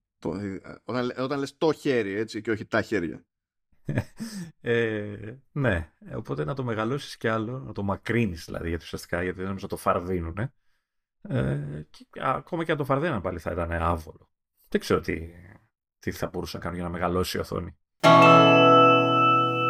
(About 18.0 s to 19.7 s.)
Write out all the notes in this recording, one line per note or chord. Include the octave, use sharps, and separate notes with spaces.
B2 E3 C#4
A4 E6 E7